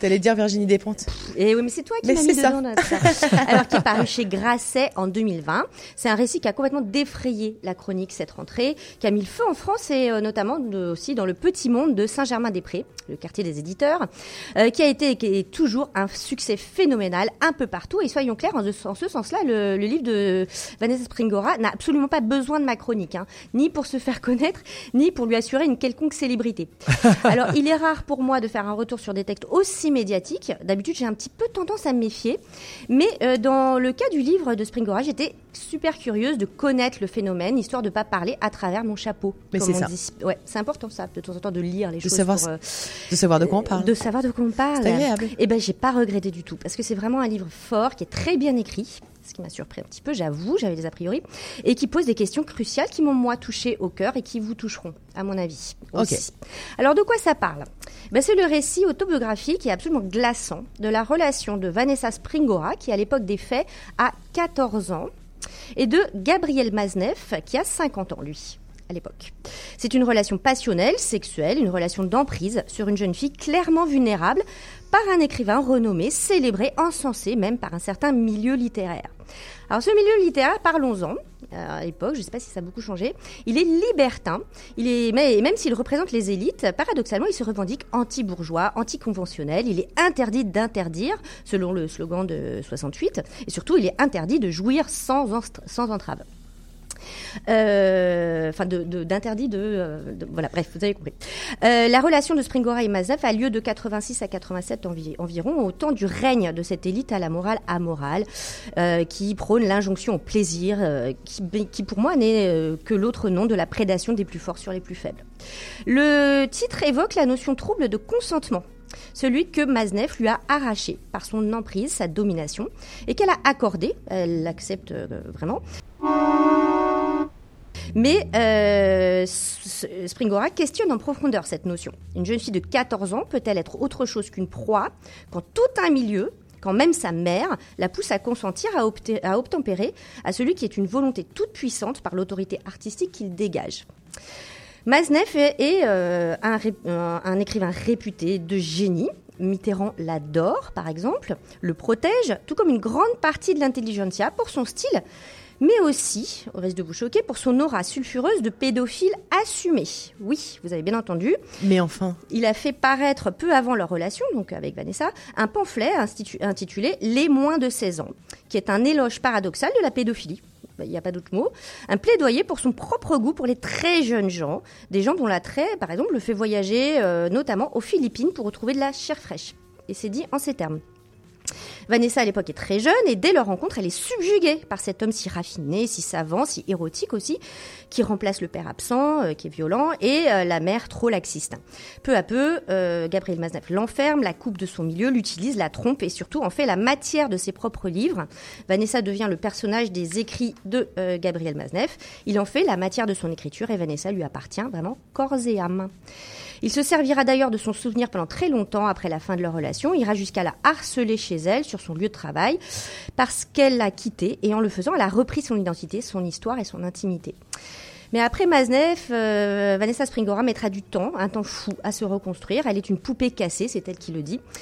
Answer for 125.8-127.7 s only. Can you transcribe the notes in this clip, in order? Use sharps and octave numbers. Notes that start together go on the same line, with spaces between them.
D4 D#4 F#4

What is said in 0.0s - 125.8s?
T'allais dire Virginie Despentes. Et oui, mais c'est toi qui m'as mis ça. dedans. dans ça. Alors qui est paru chez Grasset en 2020. C'est un récit qui a complètement défrayé la chronique cette rentrée, qui a mis le feu en France et euh, notamment de- aussi dans le petit monde de Saint-Germain-des-Prés, le quartier des éditeurs, euh, qui a été et qui est toujours un succès phénoménal un peu partout. Et soyons clairs, en, ce- en ce sens-là, le, le livre de Vanessa Springora n'a absolument pas besoin de ma chronique, hein, ni pour se faire connaître, ni pour lui assurer une quelconque célébrité. Alors, il est rare pour moi de faire un retour sur des textes aussi médiatiques. D'habitude, j'ai un petit peu tendance à me méfier. Mais euh, dans le cas du livre de Springora, j'étais super curieuse de connaître le phénomène, histoire de pas parler à travers mon chapeau. Mais c'est ça. dit. Ouais, c'est important ça, de temps en temps, de lire les De choses. savoir pour, euh, De savoir de quoi on parle. de savoir de quoi on parle. C'est agréable. Et ben, j'ai pas regretté du tout parce que c'est vraiment un livre fort qui est très bien écrit. Ce qui m'a surpris un petit peu, j'avoue, j'avais des a priori, et qui pose des questions cruciales qui m'ont moi touché au cœur et qui vous toucheront, à mon avis. Aussi. Alors de quoi ça parle? Ben, C'est le récit autobiographique et absolument glaçant de la relation de Vanessa Springora, qui à l'époque des faits a 14 ans, et de Gabriel Maznev, qui a 50 ans, lui à l'époque. C'est une relation passionnelle, sexuelle, une relation d'emprise sur une jeune fille clairement vulnérable par un écrivain renommé, célébré, encensé même par un certain milieu littéraire. Alors ce milieu littéraire, parlons-en. Euh, à l'époque, je ne sais pas si ça a beaucoup changé. Il est libertin. Il est, même s'il représente les élites, paradoxalement, il se revendique anti-bourgeois, anti-conventionnel. Il est interdit d'interdire, selon le slogan de 68. Et surtout, il est interdit de jouir sans, sans entrave. Euh, enfin euh, de- voilà bref vous avez compris. Euh, la relation de Springora et Maznev a lieu de 86 à 87 envi- environ au temps du règne de cette élite à la morale amorale qui prône l'injonction au plaisir qui, qui pour moi n'est que l'autre nom de la prédation des plus forts sur les plus faibles. Le titre évoque la notion trouble de consentement celui que Maznev lui a arraché par son emprise, sa domination, et qu'elle a accordé, elle l'accepte euh, vraiment,